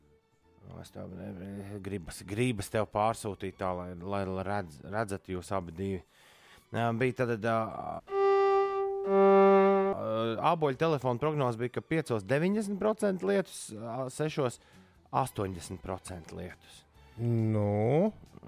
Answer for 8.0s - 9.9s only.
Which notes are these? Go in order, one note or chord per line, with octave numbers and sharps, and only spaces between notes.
G4
G3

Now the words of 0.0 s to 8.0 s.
Nu, Es tev ne- gribas, gribas tev pārsūtīt tā, lai, lai redz, redzat jūs abi divi. Bija tāda